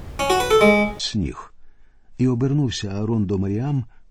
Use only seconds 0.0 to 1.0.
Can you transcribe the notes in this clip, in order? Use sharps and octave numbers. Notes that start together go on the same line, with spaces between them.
C#4
F#4
B4
A4
G#3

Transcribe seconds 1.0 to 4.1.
сніг. І обернувся Аарон до Маріам,